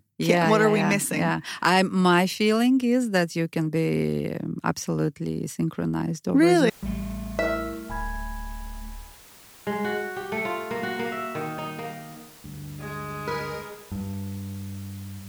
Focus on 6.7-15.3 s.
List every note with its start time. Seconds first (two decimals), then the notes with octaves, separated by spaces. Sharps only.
6.83 A1 G3 A3
7.39 E4 A#4 E5 F6
7.90 D1 G#5 B5 G#6
9.67 G#3
9.84 F#4
10.16 G4
10.32 A3
10.45 F4
10.71 A#3
10.83 F#4
10.99 A#3
11.12 E5
11.35 D#3
11.58 D#4
11.79 A#3
12.44 D2 G2
12.79 G#3
13.28 A#4 B4
13.91 G2